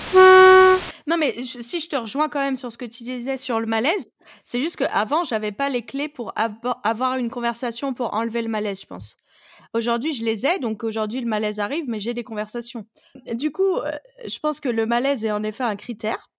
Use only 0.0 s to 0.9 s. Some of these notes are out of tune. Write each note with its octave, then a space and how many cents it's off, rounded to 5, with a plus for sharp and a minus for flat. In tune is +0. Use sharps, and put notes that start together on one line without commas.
F#4 +20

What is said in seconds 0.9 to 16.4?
Non, mais si je te rejoins quand même sur ce que tu disais sur le malaise, c'est juste qu'avant, j'avais pas les clés pour avoir une conversation pour enlever le malaise, je pense. Aujourd'hui, je les ai, donc aujourd'hui, le malaise arrive, mais j'ai des conversations. Du coup, euh, je pense que le malaise est en effet un critère.